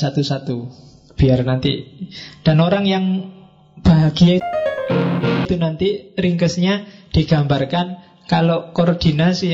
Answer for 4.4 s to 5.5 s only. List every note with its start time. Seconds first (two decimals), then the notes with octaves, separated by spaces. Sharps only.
4.41 F5
4.53 D#5
4.66 C#5
4.78 C5
4.90 C#3 F3 C4 A#4
5.23 C3 F3 A#3 C#4 A#4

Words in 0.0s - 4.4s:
satu-satu biar nanti dan orang yang bahagia